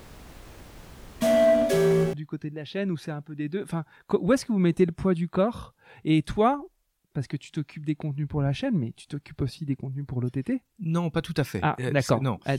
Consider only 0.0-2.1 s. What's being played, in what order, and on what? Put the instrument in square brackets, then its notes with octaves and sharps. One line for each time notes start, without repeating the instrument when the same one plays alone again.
[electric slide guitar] A#3 B3 D4 [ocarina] E5
[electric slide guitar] E3 A4 C#5 [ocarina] G4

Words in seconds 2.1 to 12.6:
du côté de la chaîne ou c'est un peu des deux? Enfin où est-ce que vous mettez le poids du corps? Et toi parce que tu t'occupes des contenus pour la chaîne, mais tu t'occupes aussi des contenus pour l'OTT. Non, pas tout à fait. Ah, Euh, d'accord. c'est- Non, Ah,